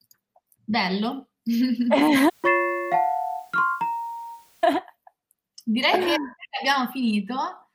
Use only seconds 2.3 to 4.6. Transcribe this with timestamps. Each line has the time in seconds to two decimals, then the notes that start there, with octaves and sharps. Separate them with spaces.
2.44 F4 C#5 C#6 A6 C7 E7
2.92 F5 F#5 A5
3.53 C6 C#6 F6
3.81 A#5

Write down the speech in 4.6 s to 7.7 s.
Direi che abbiamo finito.